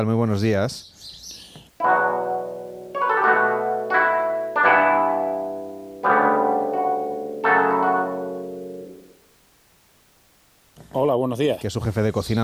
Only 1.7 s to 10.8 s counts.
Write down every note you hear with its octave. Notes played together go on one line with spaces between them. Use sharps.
E4
E2 B2 F#3 F#4
C#5
B4
A4
G4
B2 A3 F#4
F#4
E4
D4
G2 E3 B3 E4
D2 C#3 G3 B3
F#4
F#2 C#3 F#3 A3 A4
E4
F#4